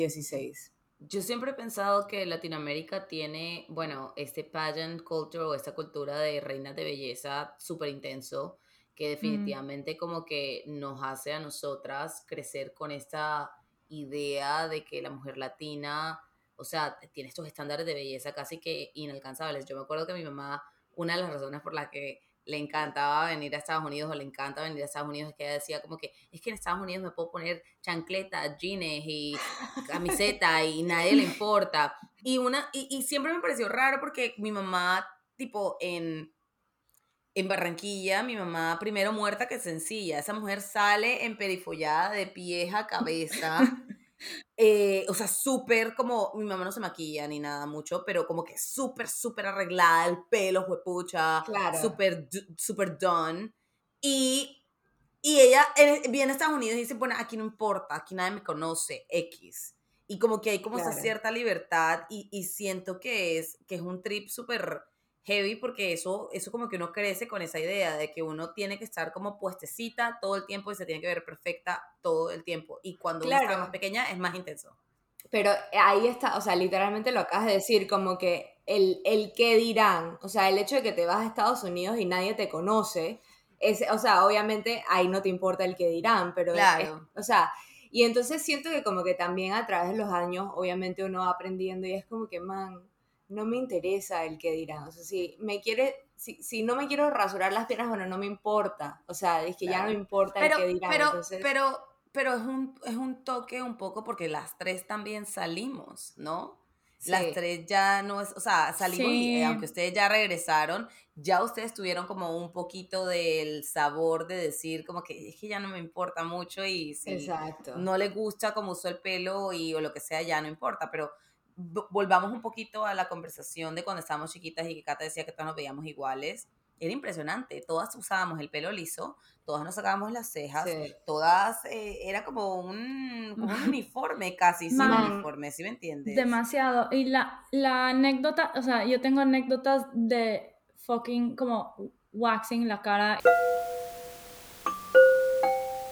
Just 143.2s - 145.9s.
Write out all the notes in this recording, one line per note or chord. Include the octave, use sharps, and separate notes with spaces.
B4 F5
D6
C5
G5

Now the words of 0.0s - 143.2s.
16. Yo siempre he pensado que Latinoamérica tiene, bueno, este pageant culture o esta cultura de reinas de belleza súper intenso, que definitivamente como que nos hace a nosotras crecer con esta idea de que la mujer latina, o sea, tiene estos estándares de belleza casi que inalcanzables. Yo me acuerdo que mi mamá, una de las razones por las que le encantaba venir a Estados Unidos o le encanta venir a Estados Unidos es que ella decía como que es que en Estados Unidos me puedo poner chancletas, jeans y camiseta y nadie le importa. Y, una, y, y siempre me pareció raro porque mi mamá, tipo, en, en Barranquilla, mi mamá primero muerta que sencilla. Esa mujer sale emperifollada de pies a cabeza. eh, o sea, súper como, mi mamá no se maquilla ni nada mucho, pero como que súper, súper arreglada, el pelo, huepucha, Claro. súper, súper done. Y, y ella eh, viene a Estados Unidos y dice, bueno, aquí no importa, aquí nadie me conoce, X. Y como que hay como esa cierta libertad y, y siento que es, que es un trip súper heavy porque eso, eso como que uno crece con esa idea de que uno tiene que estar como puestecita todo el tiempo y se tiene que ver perfecta todo el tiempo. Y cuando uno está Claro. más pequeña es más intenso. pero ahí está, o sea, literalmente lo acabas de decir, como que el, el qué dirán, o sea, el hecho de que te vas a Estados Unidos y nadie te conoce, es, o sea, obviamente ahí no te importa el qué dirán, pero, Claro. es- o sea, y entonces siento que como que también a través de los años, obviamente uno va aprendiendo y es como que, man, no me interesa el qué dirán, o sea, si me quiere, si, si no me quiero rasurar las piernas, bueno, no me importa, o sea, es que ya no me importa Pero, el qué dirán, pero, entonces... pero, pero es un, es un toque un poco porque las tres también salimos, ¿no? Las tres ya no es, o sea, salimos y Sí. eh, aunque ustedes ya regresaron, ya ustedes tuvieron como un poquito del sabor de decir como que es que ya no me importa mucho y si Exacto. no le gusta como usó el pelo y o lo que sea, ya no importa, pero volvamos un poquito a la conversación de cuando estábamos chiquitas y que Cata decía que todas nos veíamos iguales. Era impresionante, todas usábamos el pelo liso, todas nos sacábamos las cejas, Sí. todas, eh, era como un, como un uniforme casi, sin Man. uniforme, ¿sí me entiendes? Demasiado. Y la, la anécdota, o sea, yo tengo anécdotas de fucking como waxing la cara